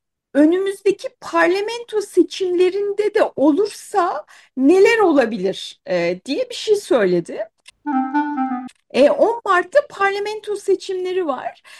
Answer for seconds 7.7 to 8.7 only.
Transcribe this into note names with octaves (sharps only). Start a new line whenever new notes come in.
D4
C4
D4
C4
B3